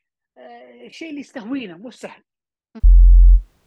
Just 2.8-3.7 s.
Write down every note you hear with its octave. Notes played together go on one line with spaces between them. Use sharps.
F1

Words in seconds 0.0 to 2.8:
آه، الشيء اللي يستهوينا مو سهل.